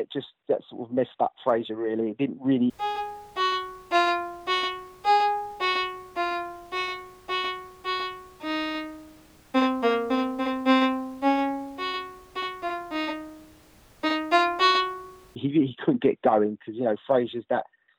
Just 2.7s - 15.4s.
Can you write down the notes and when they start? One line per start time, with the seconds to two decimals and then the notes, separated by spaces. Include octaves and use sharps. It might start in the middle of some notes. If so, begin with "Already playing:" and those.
2.80 G#4
3.37 F#4
3.92 F4
4.48 F#4
5.05 G#4
5.61 F#4
6.16 F4
6.73 F#4
7.29 F#4
7.85 F#4
8.42 D#4
9.54 C4
9.83 A#3
10.10 C4
10.39 C4
10.66 C4
11.23 C#4
11.78 F#4
12.36 F#4
12.63 F4
12.92 D#4
14.03 D#4
14.32 F4
14.60 F#4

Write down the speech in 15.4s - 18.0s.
He, he couldn't get going because you know Frazier's that